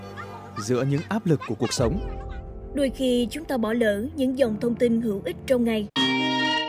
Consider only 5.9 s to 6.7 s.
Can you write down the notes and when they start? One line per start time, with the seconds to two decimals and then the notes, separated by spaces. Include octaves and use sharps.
5.96 C3 A#4
6.18 D#4
6.40 D#4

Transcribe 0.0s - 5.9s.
giữa những áp lực của cuộc sống, đôi khi chúng ta bỏ lỡ những dòng thông tin hữu ích trong ngày.